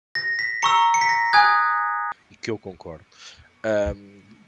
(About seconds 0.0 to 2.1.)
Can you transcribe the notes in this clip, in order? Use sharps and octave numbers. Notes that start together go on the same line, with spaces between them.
A#6
B6
A#5 C#6 E6 C#7
C#7
B6
A#6
G#5 D#6 F#6 G#6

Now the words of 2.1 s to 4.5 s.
e que eu concordo. Um,